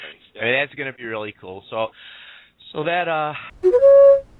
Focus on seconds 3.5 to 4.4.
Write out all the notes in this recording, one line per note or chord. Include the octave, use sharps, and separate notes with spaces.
F#4
B4
C#5